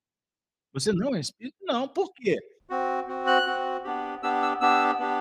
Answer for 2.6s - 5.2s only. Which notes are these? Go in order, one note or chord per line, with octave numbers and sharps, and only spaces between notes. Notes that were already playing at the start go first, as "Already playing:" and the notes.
C4 F#4
C4 F#4
F#6
C4 F#4
B3 D4 G4
B3 D4 G4 E6
E6
B3 D4 G4 E6
B3 D4 G4